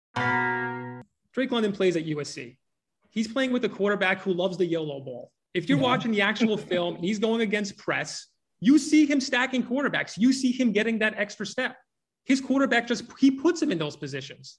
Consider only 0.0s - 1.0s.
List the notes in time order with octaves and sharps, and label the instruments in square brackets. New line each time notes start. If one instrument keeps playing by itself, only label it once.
[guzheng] B2 [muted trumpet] A#3 [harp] A#5 A6 B6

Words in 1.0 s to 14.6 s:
Drake London plays at USC. He's playing with a quarterback who loves the YOLO ball. If you're watching the actual film, he's going against press. You see him stacking quarterbacks. You see him getting that extra step. His quarterback just he puts him in those positions.